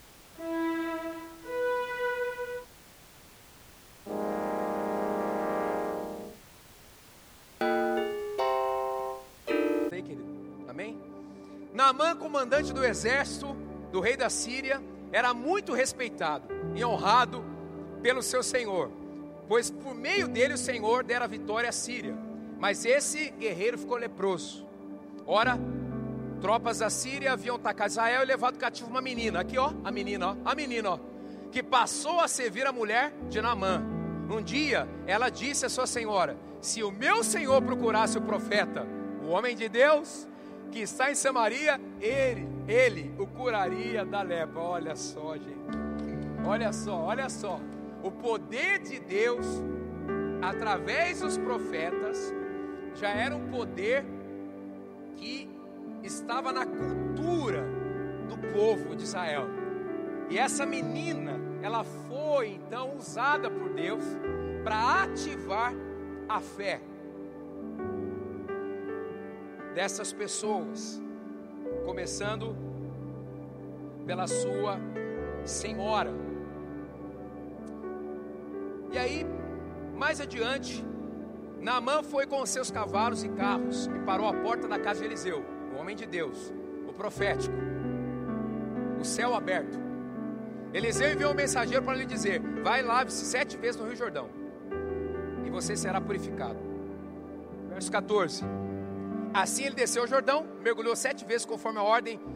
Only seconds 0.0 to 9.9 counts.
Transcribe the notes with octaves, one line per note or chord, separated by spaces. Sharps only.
E4
B4
F2 G#2 G3 G#3 A#3
A#3 F4 A4 D#5 G5 F#6
G#4
G4 C5 E5 G5 A#5 C6
D4 D#4 F4 A4 A#4 D5